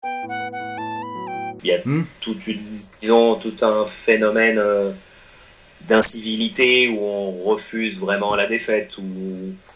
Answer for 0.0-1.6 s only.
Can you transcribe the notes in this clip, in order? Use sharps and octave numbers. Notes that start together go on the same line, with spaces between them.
B3 G5
A2
F#5
B3
F#5
A2
A2 A5
B3
B5
F#3
G5
A2